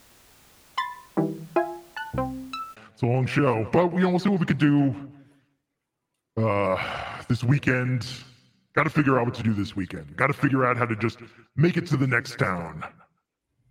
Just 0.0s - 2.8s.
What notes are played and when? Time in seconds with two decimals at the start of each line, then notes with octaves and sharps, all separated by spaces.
0.78 B5 C6 A6
1.17 D#3 E3 G3
1.56 F4 E5 G#5
1.96 A5 F#6
2.13 C2 C4
2.53 E6